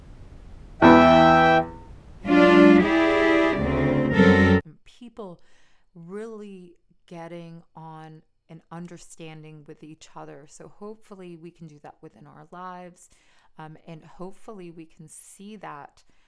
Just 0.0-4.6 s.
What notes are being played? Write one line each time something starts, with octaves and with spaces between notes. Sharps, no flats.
E2 E3 B3 E5 G5
F#3 G#3 D4 F4
E4 G4 G#4 D5
D2 C#3 C4
F#2 F#3 G3 C4 A4 A#4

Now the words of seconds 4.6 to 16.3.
and people really getting on and understanding with each other. So hopefully we can do that within our lives, um, and hopefully we can see that